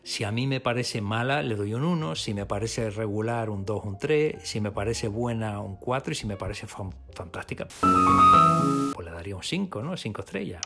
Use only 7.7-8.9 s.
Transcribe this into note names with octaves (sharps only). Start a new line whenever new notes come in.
F#2 E6
D#6
F#1 C#6
D#6
E3 E6
C#3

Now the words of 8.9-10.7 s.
pues le daría un 5, ¿no? 5 estrellas.